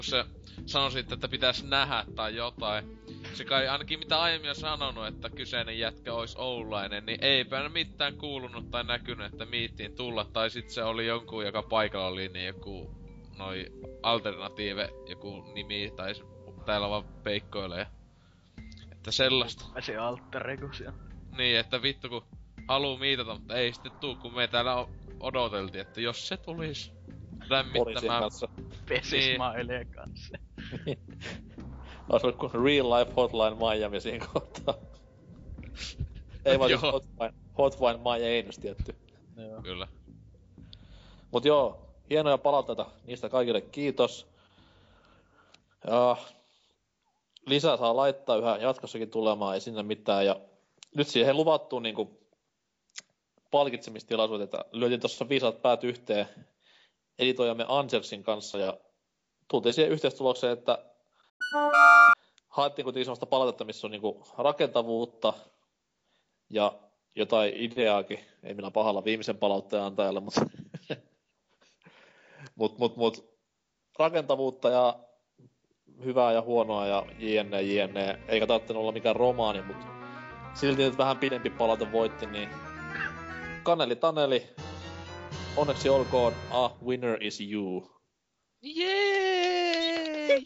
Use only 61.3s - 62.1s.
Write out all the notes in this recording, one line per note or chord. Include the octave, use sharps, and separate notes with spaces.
F#6
D4
F5 D6 D#6 F6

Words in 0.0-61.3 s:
se sanoi sitten, että pitäisi nähdä tai jotain. Se kai ainakin mitä aiemmin on sanonut, että kyseinen jätkä olisi oulainen, niin eipä mitään kuulunut tai näkynyt, että miittiin tulla. Tai sitten se oli jonkun, joka paikalla oli niin joku noi alternatiive, joku nimi, tai täällä vaan peikkoilee. Että sellaista. Se alter Niin, että vittu kun haluu miitata, mutta ei sitten tuu, kun me täällä odoteltiin, että jos se tulisi lämmittämään... kanssa. Pesismaileen niin. kanssa. Olisi ollut kuin Real Life Hotline Miami siinä kohtaa. ei vaan siis Hotline, Hotline Miami tietty. Joo. Kyllä. Mut joo, hienoja palautteita, niistä kaikille kiitos. Ja lisää saa laittaa yhä jatkossakin tulemaan, ei sinne mitään. Ja nyt siihen luvattuun niin palkitsemistilaisuuteen, että lyötiin tuossa viisaat päät yhteen editoijamme Angelsin kanssa ja tultiin siihen yhteistulokseen, että